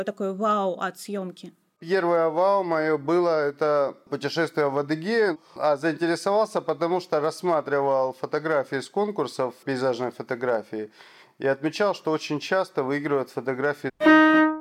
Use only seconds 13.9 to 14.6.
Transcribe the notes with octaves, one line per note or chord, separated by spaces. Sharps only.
D#4